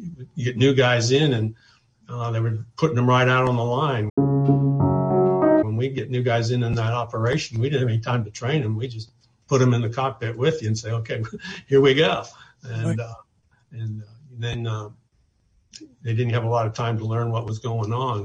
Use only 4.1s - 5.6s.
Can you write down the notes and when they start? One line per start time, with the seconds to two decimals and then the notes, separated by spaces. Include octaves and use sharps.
4.17 C#3
4.48 C#3
4.80 F#2
5.10 F#3
5.42 D#4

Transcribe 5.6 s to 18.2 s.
When we get new guys in in that operation, we didn't have any time to train them. We just put them in the cockpit with you and say, okay, here we go. And, uh, and uh, then uh, they didn't have a lot of time to learn what was going on.